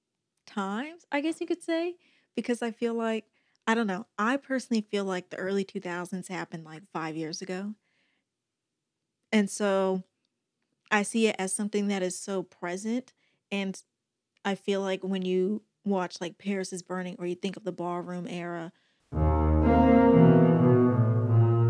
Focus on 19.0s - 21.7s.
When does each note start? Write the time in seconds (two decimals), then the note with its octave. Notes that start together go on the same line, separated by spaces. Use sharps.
19.13 D#2
19.62 A#3 C4
20.10 B2 E3
20.55 B2
20.91 A2
21.27 A#2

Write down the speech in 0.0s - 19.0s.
times i guess you could say because I feel like I don't know. I personally feel like the early 2000s happened like 5 years ago. And so I see it as something that is so present and I feel like when you watch like Paris is Burning or you think of the ballroom era